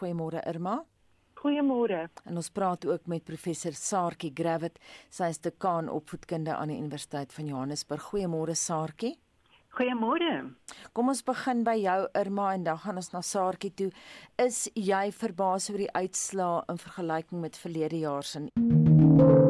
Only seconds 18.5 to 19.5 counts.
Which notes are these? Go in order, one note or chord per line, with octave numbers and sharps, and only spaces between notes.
A#3
D3 D#3
D#3
C#4 D#4
C#3 C5
C#3 A4 B4